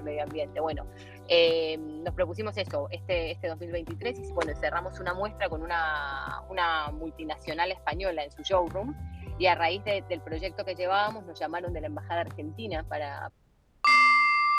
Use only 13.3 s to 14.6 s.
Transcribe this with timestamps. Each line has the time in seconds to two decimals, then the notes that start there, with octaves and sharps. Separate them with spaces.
13.84 D6 C7